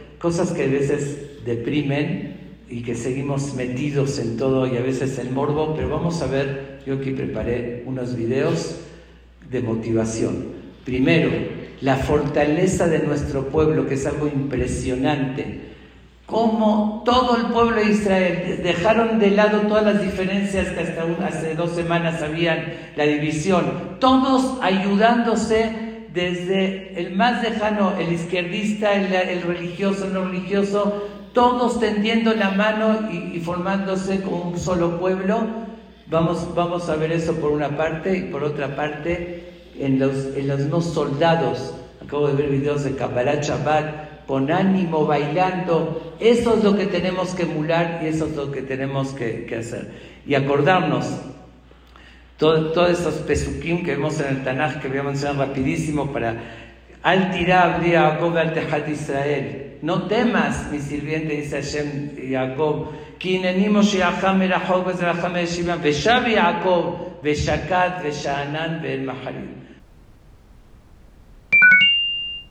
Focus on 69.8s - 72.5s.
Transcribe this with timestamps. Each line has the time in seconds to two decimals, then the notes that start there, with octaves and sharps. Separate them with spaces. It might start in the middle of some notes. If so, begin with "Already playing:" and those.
71.53 D7
71.62 F#6
71.71 C#7
71.81 F7